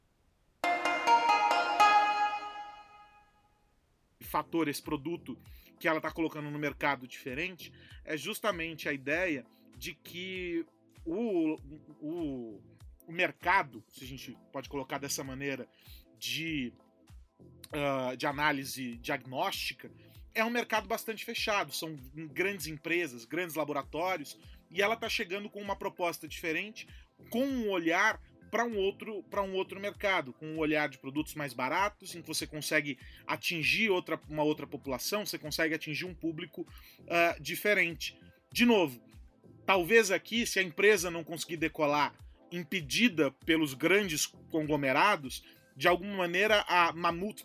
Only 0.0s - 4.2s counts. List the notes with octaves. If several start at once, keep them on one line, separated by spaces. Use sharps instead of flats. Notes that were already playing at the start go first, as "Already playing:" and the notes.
F4
F4
A#4
G#4
F4
G#4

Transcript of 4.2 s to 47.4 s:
fator, esse produto que ela está colocando no mercado diferente, é justamente a ideia de que o, o, o mercado, se a gente pode colocar dessa maneira, de, uh, de análise diagnóstica, é um mercado bastante fechado. São grandes empresas, grandes laboratórios, e ela está chegando com uma proposta diferente, com um olhar para um outro para um outro mercado, com um olhar de produtos mais baratos, em que você consegue atingir outra, uma outra população, você consegue atingir um público uh, diferente. De novo, talvez aqui, se a empresa não conseguir decolar impedida pelos grandes conglomerados, de alguma maneira a Mammoth